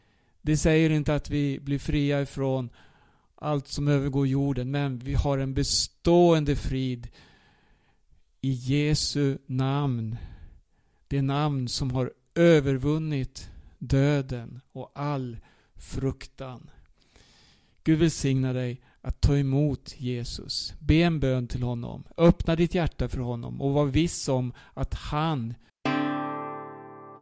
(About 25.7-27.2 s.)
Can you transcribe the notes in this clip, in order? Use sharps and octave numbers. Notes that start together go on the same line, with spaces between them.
A2 D3 C4 D4 G4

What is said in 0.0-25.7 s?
Det säger inte att vi blir fria ifrån allt som övergår jorden, men vi har en bestående frid i Jesu namn. Det namn som har övervunnit döden och all fruktan. Gud välsigna dig att ta emot Jesus. Be en bön till honom. Öppna ditt hjärta för honom och var viss om att han